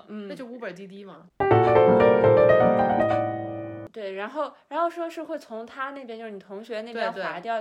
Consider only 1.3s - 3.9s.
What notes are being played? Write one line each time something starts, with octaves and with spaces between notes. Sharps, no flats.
G4
A#2 F#4 A4
D5
A4 C5
G3 A#3
A#4 D5
A#2 A4 C5
D5
D#5
G3 A#3 D5 F#5
G5
F#5
A2 D#5
D5 F#5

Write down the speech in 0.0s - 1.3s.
嗯，那就 Uber 滴滴嘛。